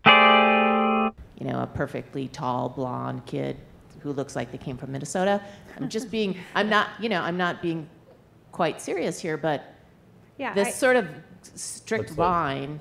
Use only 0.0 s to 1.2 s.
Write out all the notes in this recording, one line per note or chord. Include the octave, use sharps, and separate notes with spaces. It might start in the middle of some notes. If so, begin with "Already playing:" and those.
A3 G4 G#4 C5 D5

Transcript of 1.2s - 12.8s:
you know, a perfectly tall blonde kid who looks like they came from Minnesota. I'm just being, I'm not, you know, I'm not being quite serious here, but yeah, this I, sort of strict That's line.